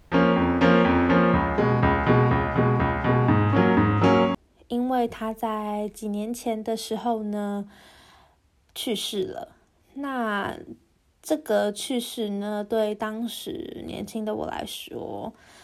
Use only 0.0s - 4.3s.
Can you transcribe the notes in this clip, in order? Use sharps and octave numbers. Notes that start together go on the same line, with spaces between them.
F3 A#3 C#4
F2
F3 A#3 C#4
F2
F3 A#3 C#4
C#2
B2 G#3
C#2
B2 G#3
C#2
B2 G#3
C#2
B2 G#3
G#2
F#3 A#3 C#4
G#2
F#3 A#3 C#4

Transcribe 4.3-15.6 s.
因为他在几年前的时候呢去世了。那这个去世呢，对当时年轻的我来说，